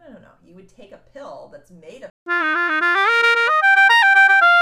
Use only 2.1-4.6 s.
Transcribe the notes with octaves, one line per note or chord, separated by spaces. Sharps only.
F4
D#4
F4
D#4
F4
G4
A#4
A#4
A#4
D#5
G5
G5
A#5
G5
G5
G5
F5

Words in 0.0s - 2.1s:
no no no you would take a pill that's made of